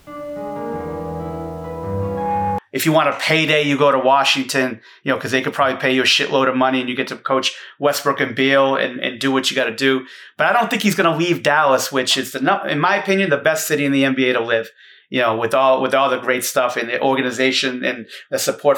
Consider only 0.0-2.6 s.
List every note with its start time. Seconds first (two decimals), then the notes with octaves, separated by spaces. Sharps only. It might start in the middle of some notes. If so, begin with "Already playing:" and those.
0.07 D4
0.36 G#3
0.56 A#3
0.72 E2
1.19 E4
1.64 B4
1.83 G2
2.02 C#4
2.17 G#5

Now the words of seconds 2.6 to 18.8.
If you want a payday, you go to Washington, you know, because they could probably pay you a shitload of money and you get to coach Westbrook and Beal and, and do what you got to do. But I don't think he's going to leave Dallas, which is the, in my opinion, the best city in the NBA to live you know, with all with all the great stuff in the organization and the support